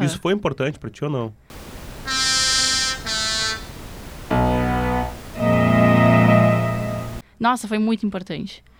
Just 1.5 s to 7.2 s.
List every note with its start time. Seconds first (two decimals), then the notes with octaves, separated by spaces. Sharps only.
2.08 C4
3.06 A3
4.30 B1 B3
5.36 F2 A#2 G#3 C4 D#5 E5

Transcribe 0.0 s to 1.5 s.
Isso foi importante para ti ou não?